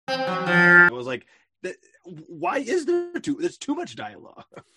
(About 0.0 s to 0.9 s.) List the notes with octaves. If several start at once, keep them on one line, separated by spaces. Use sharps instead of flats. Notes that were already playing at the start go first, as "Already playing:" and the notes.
C4
F#3
F3